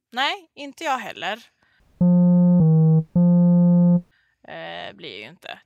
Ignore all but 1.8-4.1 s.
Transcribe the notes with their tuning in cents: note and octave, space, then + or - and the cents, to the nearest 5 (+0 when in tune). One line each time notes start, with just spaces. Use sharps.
F3 +25
D#3 +40
F3 +5